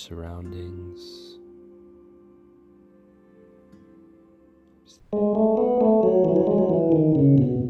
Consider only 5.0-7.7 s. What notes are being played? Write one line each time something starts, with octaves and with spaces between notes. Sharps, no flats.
G#3
A3
B3
A3
F#3
E3
F#3
G#3
F#3
E3
D#3
C#3
B2